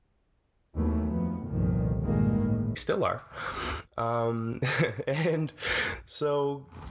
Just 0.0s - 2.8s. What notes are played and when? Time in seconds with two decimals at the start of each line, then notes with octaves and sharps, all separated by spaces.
0.75 D#2 E3 F#3 A3 B3
1.07 F2 F3 B3
1.48 G1 C2 A#2 D#3 F3
2.01 G1 G2 A#2 D#3 G#3 A#3
2.41 A2